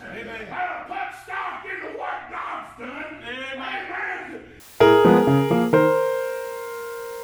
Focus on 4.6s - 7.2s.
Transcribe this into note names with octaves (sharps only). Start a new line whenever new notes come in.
A2 G#4 A#4
F3 G#3 B3
C#3
F3 A#3
D#3 A#4 C5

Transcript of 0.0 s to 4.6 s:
Amen. And put stock into what God's done. Amen. Amen.